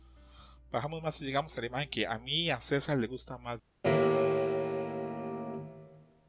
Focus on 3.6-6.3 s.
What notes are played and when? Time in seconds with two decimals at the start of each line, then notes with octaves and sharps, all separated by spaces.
3.85 A1 D#2 A2 A#3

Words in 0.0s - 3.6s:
Bajamos más y llegamos a la imagen que a mí, a César, le gusta más